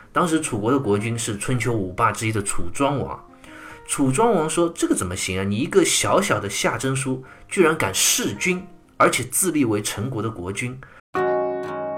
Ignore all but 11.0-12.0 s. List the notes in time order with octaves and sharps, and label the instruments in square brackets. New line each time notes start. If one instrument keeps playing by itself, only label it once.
[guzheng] F#2 D#3 G#3 C#4 [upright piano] F#4
[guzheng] F#2 D#3 G#3 C#4